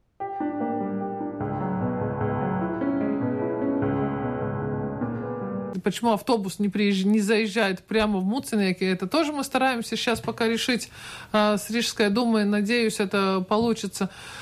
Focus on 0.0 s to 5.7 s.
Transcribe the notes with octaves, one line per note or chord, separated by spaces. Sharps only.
G4
D4
A#3
G3
G4
D4
C#2
F#3
B2
C#2
C#2
F#3
E4
C#4
G#3
B2
E4
C#4
C#2
G#3
B2
C#2
C#2
G#3
A#2
B3
G3